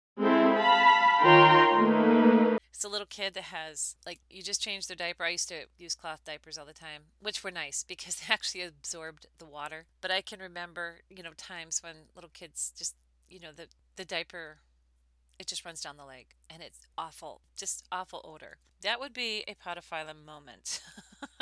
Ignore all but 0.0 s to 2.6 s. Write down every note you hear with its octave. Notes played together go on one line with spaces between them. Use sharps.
G#3 C4 E4 A4
F5 A5 B5
D#3 F4 C#5 G5 A#5 C6
A3 A#3 D#4 B4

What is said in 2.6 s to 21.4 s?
It's a little kid that has, like, you just change their diaper. I used to use cloth diapers all the time, which were nice because they actually absorbed the water. But I can remember, you know, times when little kids just, you know, the, the diaper it just runs down the leg and it's awful, just awful odor. That would be a podophyllum moment.